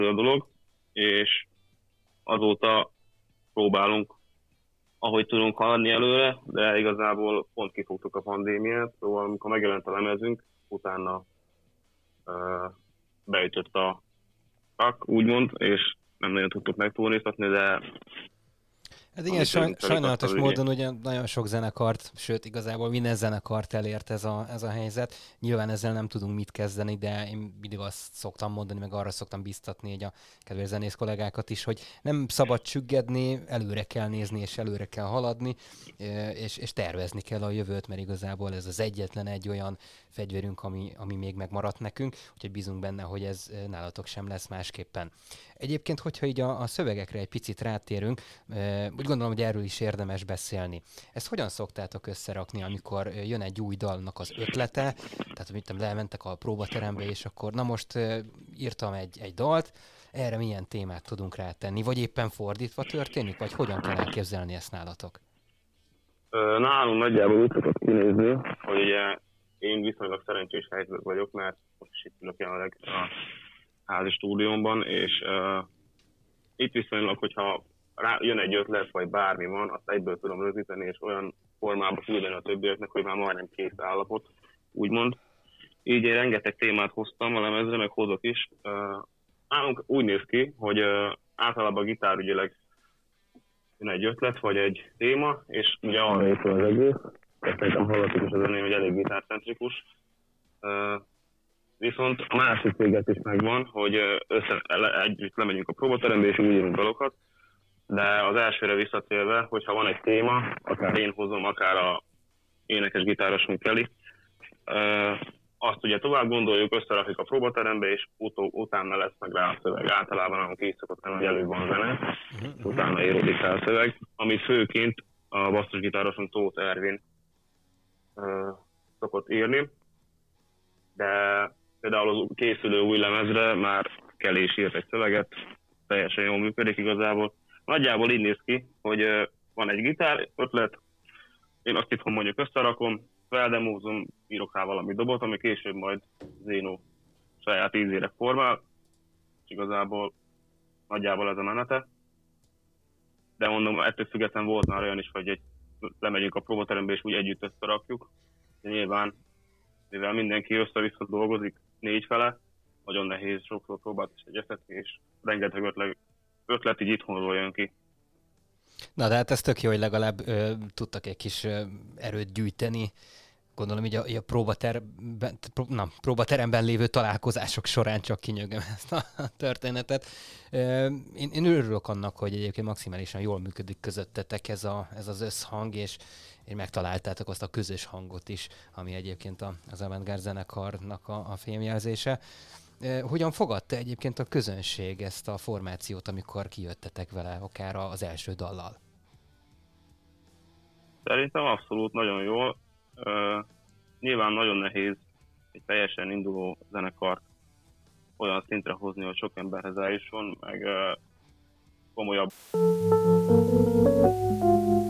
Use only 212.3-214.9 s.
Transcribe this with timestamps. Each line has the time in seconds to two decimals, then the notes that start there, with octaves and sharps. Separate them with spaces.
212.54 F3 A4
212.80 G#2
212.92 A4
213.04 F3
213.29 G#2 A#3 A#4
213.48 B3 B4
213.54 A#1
213.66 A#3 A#4
213.79 A#1
213.85 C#4 C#5
214.04 G#2 F#4 F#5
214.30 G#3
214.42 F4 F5
214.55 G#3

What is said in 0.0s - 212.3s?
ez a dolog, és azóta próbálunk, ahogy tudunk haladni előre, de igazából pont kifogtuk a pandémiát, szóval amikor megjelent a lemezünk, utána beütött a rak, úgymond, és nem nagyon tudtuk megtúlnéztatni, de Hát igen, saj, sajnálatos módon ugye nagyon sok zenekart, sőt igazából minden zenekart elért ez a, ez a helyzet. Nyilván ezzel nem tudunk mit kezdeni, de én mindig azt szoktam mondani, meg arra szoktam biztatni hogy a kedves zenész kollégákat is, hogy nem szabad csüggedni, előre kell nézni és előre kell haladni, és, és tervezni kell a jövőt, mert igazából ez az egyetlen egy olyan fegyverünk, ami, ami még megmaradt nekünk, úgyhogy bízunk benne, hogy ez nálatok sem lesz másképpen. Egyébként, hogyha így a, a szövegekre egy picit rátérünk, gondolom, hogy erről is érdemes beszélni. Ezt hogyan szoktátok összerakni, amikor jön egy új dalnak az ötlete, tehát mit lementek a próbaterembe, és akkor na most írtam egy, egy dalt, erre milyen témát tudunk rátenni, vagy éppen fordítva történik, vagy hogyan kell elképzelni ezt nálatok? Nálunk nagyjából úgy szokott kinézni, hogy ugye én viszonylag szerencsés helyzetben vagyok, mert most is itt ülök jelenleg a házi stúdiómban, és uh, itt viszonylag, hogyha rá, jön egy ötlet, vagy bármi van, azt egyből tudom rögzíteni, és olyan formába küldeni a többieknek, hogy már majdnem kész állapot, úgymond. Így én rengeteg témát hoztam a lemezre, meg hozok is. Uh, állunk úgy néz ki, hogy uh, általában gitárügyileg jön egy ötlet, vagy egy téma, és ugye arra épül az egész. Ezt nekem hallottuk is az zeném, hogy elég gitárcentrikus. Uh, viszont a másik céget is megvan, hogy össze, együtt lemegyünk a próbaterembe, és úgy írunk dalokat, de az elsőre visszatérve, hogyha van egy téma, akár én hozom, akár a énekes gitáros, mint Kelly. Azt ugye tovább gondoljuk, összerakjuk a próbaterembe, és utó, utána lesz meg rá a szöveg. Általában, amikor így szokott lenni, hogy elő van zene, utána íródik fel a szöveg, amit főként a basszusgitárosunk Tóth Ervin szokott írni, de például az készülő új lemezre már Kelly is írt egy szöveget, teljesen jól működik igazából. Nagyjából így néz ki, hogy van egy gitár ötlet, én azt itthon mondjuk összerakom, feldemózom, írok rá valami dobot, ami később majd Zeno saját ízére formál, és igazából nagyjából ez a menete. De mondom, ettől függetlenül volt már olyan is, hogy egy, lemegyünk a próbaterembe, és úgy együtt összerakjuk. De nyilván, mivel mindenki össze-vissza dolgozik négy fele, nagyon nehéz sokszor próbált is egyeztetni, és rengeteg ötlet, ötlet így itthonról jön ki. Na de hát ez tök jó, hogy legalább ö, tudtak egy kis ö, erőt gyűjteni, gondolom így a, a próbateremben, na, próbateremben lévő találkozások során csak kinyögöm ezt a történetet. Én, én örülök annak, hogy egyébként maximálisan jól működik közöttetek ez, a, ez az összhang, és, és megtaláltátok azt a közös hangot is, ami egyébként az Avantgarde zenekarnak a, a fémjelzése. Hogyan fogadta egyébként a közönség ezt a formációt, amikor kijöttetek vele, akár az első dallal? Szerintem abszolút nagyon jól. Nyilván nagyon nehéz egy teljesen induló zenekart olyan szintre hozni, hogy sok emberhez eljusson, meg komolyabb